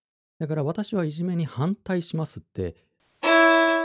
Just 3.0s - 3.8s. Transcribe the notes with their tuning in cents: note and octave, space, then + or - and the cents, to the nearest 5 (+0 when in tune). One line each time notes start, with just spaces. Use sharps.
E4 +0 C#5 +20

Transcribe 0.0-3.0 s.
だから私はいじめに反対しますって